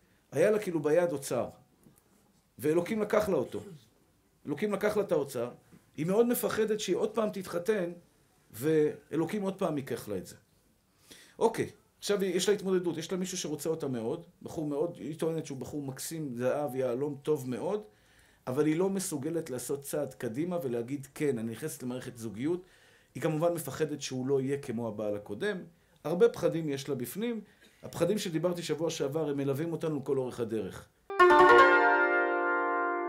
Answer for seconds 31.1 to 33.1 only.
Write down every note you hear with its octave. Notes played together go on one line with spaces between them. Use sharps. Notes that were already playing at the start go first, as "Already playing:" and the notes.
Already playing: G4
F4
D4
F4
A#4
C5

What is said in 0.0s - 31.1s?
היה לה כאילו ביד אוצר, ואלוקים לקח לה אותו. אלוקים לקח לה את האוצר, היא מאוד מפחדת שהיא עוד פעם תתחתן, ואלוקים עוד פעם ייקח לה את זה. אוקיי, עכשיו יש לה התמודדות, יש לה מישהו שרוצה אותה מאוד, בחור מאוד, היא טוענת שהוא בחור מקסים, זהב, יהלום, טוב מאוד, אבל היא לא מסוגלת לעשות צעד קדימה ולהגיד כן, אני נכנסת למערכת זוגיות. היא כמובן מפחדת שהוא לא יהיה כמו הבעל הקודם. הרבה פחדים יש לה בפנים, הפחדים שדיברתי שבוע שעבר, הם מלווים אותנו לכל אורך הדרך.